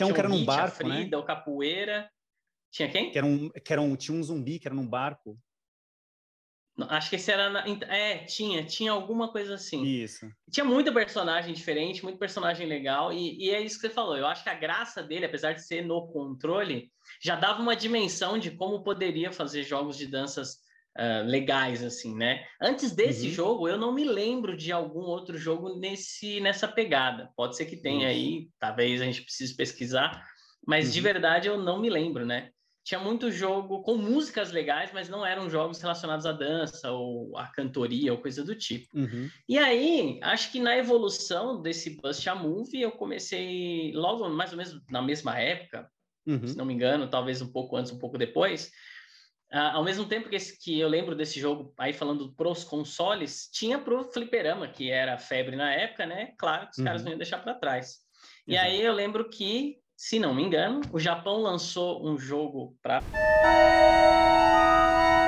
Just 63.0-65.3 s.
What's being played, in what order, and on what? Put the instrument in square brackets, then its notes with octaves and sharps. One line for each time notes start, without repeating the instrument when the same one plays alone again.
[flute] D#5 [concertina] A5
[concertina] E4 F#5 A#5
[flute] A5
D#6
B5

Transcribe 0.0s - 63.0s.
Tinha um que era num barco. A Frida, né? o Capoeira. Tinha quem? Que era um, que era um, tinha um zumbi que era num barco. Acho que esse era. Na, é, tinha, tinha alguma coisa assim. Isso. Tinha muito personagem diferente, muito personagem legal, e, e é isso que você falou. Eu acho que a graça dele, apesar de ser no controle, já dava uma dimensão de como poderia fazer jogos de danças uh, legais, assim, né? Antes desse uhum. jogo, eu não me lembro de algum outro jogo nesse, nessa pegada. Pode ser que tenha uhum. aí, talvez a gente precise pesquisar, mas uhum. de verdade eu não me lembro, né? Tinha muito jogo com músicas legais, mas não eram jogos relacionados à dança ou à cantoria ou coisa do tipo. Uhum. E aí, acho que na evolução desse Bust a Movie, eu comecei logo mais ou menos na mesma época, uhum. se não me engano, talvez um pouco antes, um pouco depois, Uh, ao mesmo tempo que, esse, que eu lembro desse jogo, aí falando pros consoles, tinha pro fliperama, que era febre na época, né? Claro que os uhum. caras não iam deixar para trás. E aí eu lembro que, se não me engano, o Japão lançou um jogo para